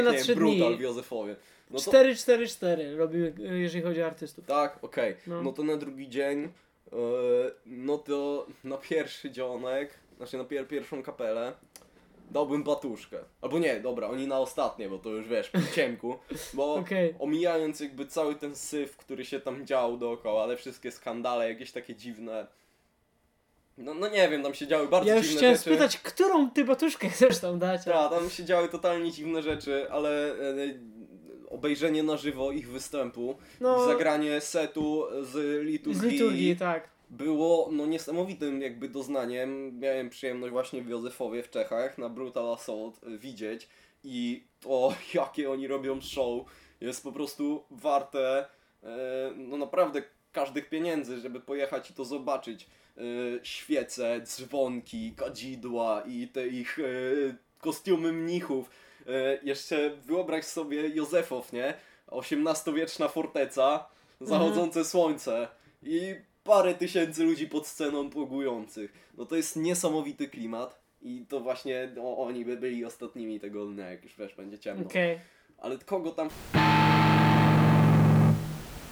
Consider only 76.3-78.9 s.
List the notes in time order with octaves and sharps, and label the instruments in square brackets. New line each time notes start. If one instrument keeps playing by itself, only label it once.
[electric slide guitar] A2 D#3 D4 D#4 A5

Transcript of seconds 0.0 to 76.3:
na jak, nie trzy wiem, Brutal dni. w Józefowie. No to, 4-4-4 robimy, y, jeżeli chodzi o artystów. Tak, okej. No. No. to na drugi dzień, e, no to na pierwszy dzionek, znaczy na pier pierwszą kapelę, dałbym batuszkę. Albo nie, dobra, oni na ostatnie, bo to już wiesz, po ciemku. Bo Okej. omijając jakby cały ten syf, który się tam działo dookoła, ale wszystkie skandale, jakieś takie dziwne... No, no nie wiem, tam się działy bardzo Ja już dziwne chciałem rzeczy. spytać, którą ty batuszkę chcesz tam dać? Tak, tam się działy totalnie dziwne rzeczy, ale e, obejrzenie na żywo ich występu No. i zagranie setu z liturgii, Z liturgii, tak. było no niesamowitym jakby doznaniem. Miałem przyjemność właśnie w Józefowie w Czechach na Brutal Assault e, widzieć i to jakie oni robią show jest po prostu warte e, no naprawdę każdych pieniędzy, żeby pojechać i to zobaczyć. E, Świece, dzwonki, kadzidła i te ich e, kostiumy mnichów. E, Jeszcze wyobraź sobie Józefow, nie? XVIII-wieczna forteca, zachodzące słońce i parę tysięcy ludzi pod sceną płogujących. No to jest niesamowity klimat i to właśnie no, oni by byli ostatnimi tego dnia, jak już wiesz, będzie ciemno. Okej. Ale kogo tam